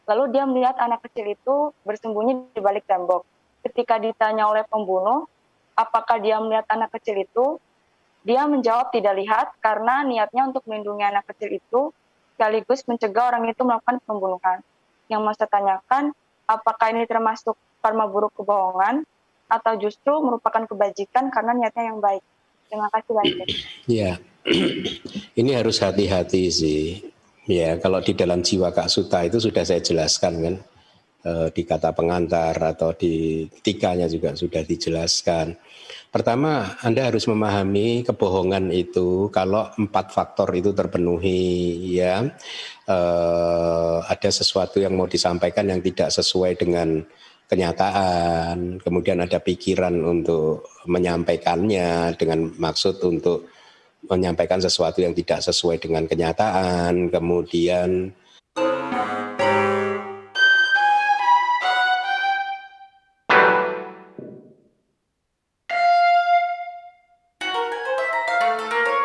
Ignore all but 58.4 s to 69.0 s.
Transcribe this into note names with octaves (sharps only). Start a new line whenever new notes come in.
F2 C#3 E4 C5 A5 C6 D#6
G#2 G#3 B3 F#5
G#2 G4 C#5 A#5 B5
G6
G#5
B5
F#5
G5
E3 F#3 G3 A3 B4
F5
F#4
A#4
G#5
C5
E5
A#5
F5
A3
A4
A#3
C#5